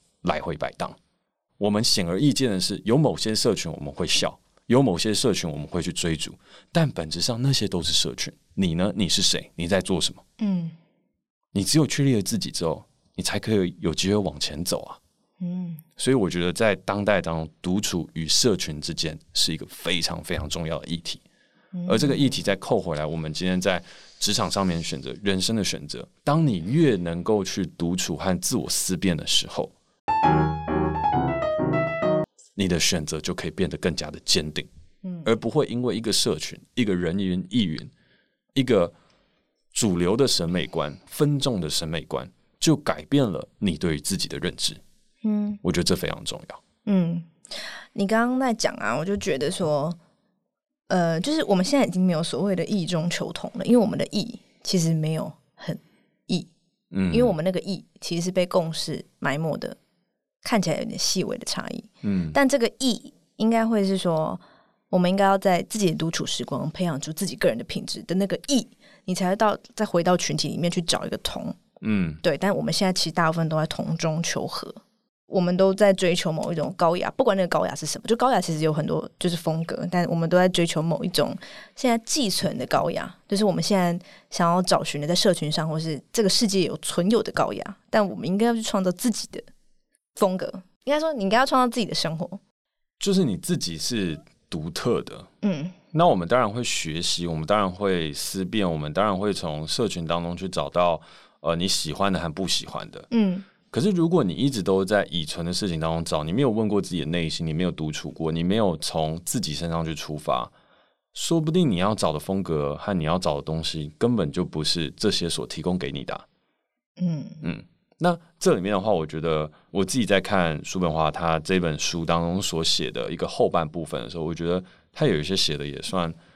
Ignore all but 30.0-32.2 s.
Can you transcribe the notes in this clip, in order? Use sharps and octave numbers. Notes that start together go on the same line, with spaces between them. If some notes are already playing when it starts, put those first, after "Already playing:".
A5
D#2 D#3 F#3 G#5
D#2 D#3 F#3
A5
G#5
C#2 C3 E3 F#5
E5
D#5
C2 C3 D#3 F#3
E5
E5
D#3 F#3 D#5